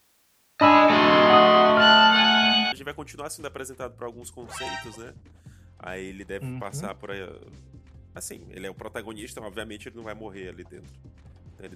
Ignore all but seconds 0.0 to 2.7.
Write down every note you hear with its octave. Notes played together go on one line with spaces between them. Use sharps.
D4 D#5 G#5 B5 E6
A3 F#4 D#5 C6
F#5 D#6
A5 F6 F#6
F#5 G#5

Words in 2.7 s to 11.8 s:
gente vai continuar sendo apresentado por alguns conceitos, né? Aí ele deve Uhum. passar por. Assim, ele é o protagonista, obviamente ele não vai morrer ali dentro. Então ele